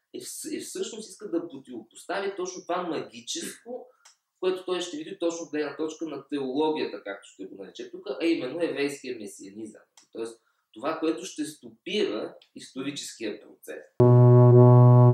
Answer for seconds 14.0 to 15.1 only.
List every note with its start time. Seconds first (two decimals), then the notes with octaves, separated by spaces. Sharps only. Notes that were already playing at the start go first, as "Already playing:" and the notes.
Already playing: B2
14.53 B2